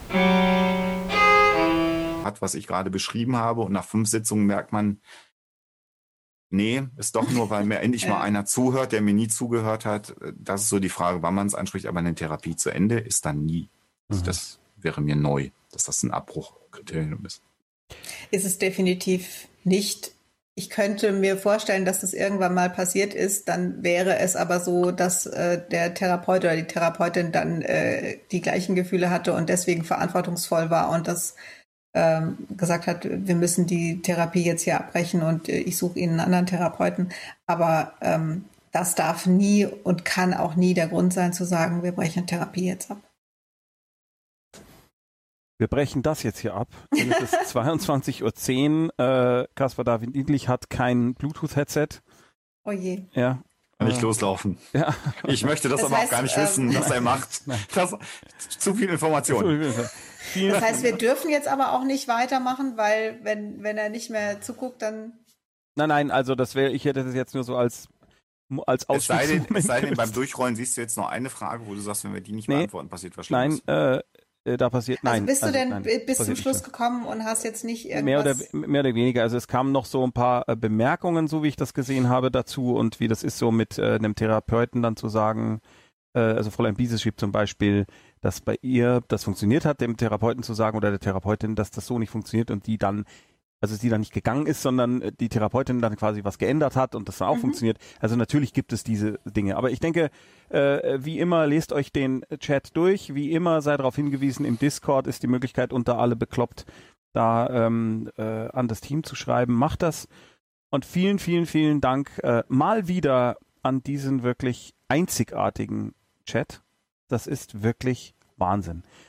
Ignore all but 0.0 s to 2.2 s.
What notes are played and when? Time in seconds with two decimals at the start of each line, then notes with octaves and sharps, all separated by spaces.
0.10 F#3 G3
1.09 G#4 C5
1.54 E3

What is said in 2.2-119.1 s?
hat, was ich gerade beschrieben habe. Und nach fünf Sitzungen merkt man, nee, ist doch nur, weil mir endlich mal einer zuhört, der mir nie zugehört hat. Das ist so die Frage, wann man es anspricht. Aber eine Therapie zu Ende ist dann nie. Also Mhm. Das wäre mir neu, dass das ein Abbruchkriterium ist. Ist es definitiv nicht. Ich könnte mir vorstellen, dass das irgendwann mal passiert ist. Dann wäre es aber so, dass äh, der Therapeut oder die Therapeutin dann äh, die gleichen Gefühle hatte und deswegen verantwortungsvoll war und das ähm, gesagt hat, wir müssen die Therapie jetzt hier abbrechen und äh, ich suche Ihnen einen anderen Therapeuten. Aber ähm, das darf nie und kann auch nie der Grund sein zu sagen, wir brechen Therapie jetzt ab. Wir brechen das jetzt hier ab. Denn es ist 22.10 Uhr. Äh, Kaspar David Niedlich hat kein Bluetooth-Headset. Oh je. Ja. Kann ich Äh, loslaufen. Ja. Ich möchte das, Das aber auch heißt, gar nicht ähm, wissen, was er macht. Das, zu viel Information. Das heißt, wir dürfen jetzt aber auch nicht weitermachen, weil wenn, wenn er nicht mehr zuguckt, dann Nein, nein, also das wäre, ich hätte das jetzt nur so als als Es sei, denn, es sei denn, beim. Durchrollen siehst du jetzt noch eine Frage, wo du sagst, wenn wir die nicht Nee. beantworten, passiert was Nein, Schlimmes. äh, äh, da passiert, Also nein. bist du denn nein, bi- bis zum Schluss gekommen und hast jetzt nicht Mehr oder, irgendwas... mehr oder weniger. Also es kamen noch so ein paar äh, Bemerkungen, so wie ich das gesehen habe, dazu und wie das ist so mit äh, einem Therapeuten dann zu sagen, äh, also Fräulein Bieses schrieb zum Beispiel, dass bei ihr das funktioniert hat, dem Therapeuten zu sagen oder der Therapeutin, dass das so nicht funktioniert und die dann, also sie dann nicht gegangen ist, sondern äh, die Therapeutin dann quasi was geändert hat und das dann auch Mhm. funktioniert. Also natürlich gibt es diese Dinge. Aber ich denke, äh, wie immer, lest euch den Chat durch. Wie immer, sei darauf hingewiesen, im Discord ist die Möglichkeit unter alle bekloppt, da ähm, äh, an das Team zu schreiben. Macht das. Und vielen, vielen, vielen Dank äh, mal wieder an diesen wirklich einzigartigen Chat. Das ist wirklich Wahnsinn.